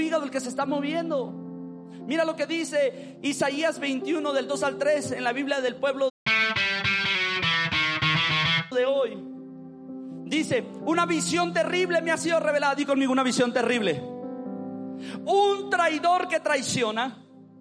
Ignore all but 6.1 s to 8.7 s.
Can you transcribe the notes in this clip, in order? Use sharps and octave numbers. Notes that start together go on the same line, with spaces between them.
A3
G3
G3
G3
F#3
E3
D#3
D#3
E3
D#3
E3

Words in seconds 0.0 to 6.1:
hígado el que se está moviendo. Mira lo que dice Isaías 21 del 2 al 3 en la Biblia del pueblo